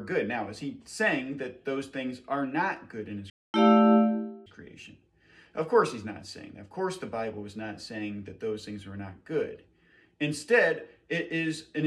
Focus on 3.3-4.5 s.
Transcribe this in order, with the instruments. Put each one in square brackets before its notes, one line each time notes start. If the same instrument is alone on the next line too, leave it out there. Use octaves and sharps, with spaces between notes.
[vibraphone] A3 E4 G4 D5 F5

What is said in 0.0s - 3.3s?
good. Now, is he saying that those things are not good in his